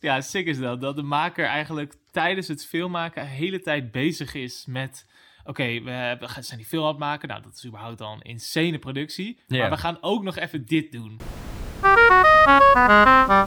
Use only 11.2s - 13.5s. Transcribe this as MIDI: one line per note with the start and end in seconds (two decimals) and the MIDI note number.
11.84 11.95 67
11.96 12.09 70
12.10 12.23 66
12.24 12.44 75
12.47 12.56 61
12.60 12.73 73
12.76 12.84 59
12.88 13.05 56
13.06 13.22 60
13.29 13.41 55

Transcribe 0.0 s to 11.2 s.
ja, sick is dat. Dat de maker eigenlijk tijdens het filmmaken de hele tijd bezig is met... Oké, we we zijn die film aan het maken. Nou, dat is überhaupt al een insane productie. Ja. Maar we gaan ook nog even dit doen.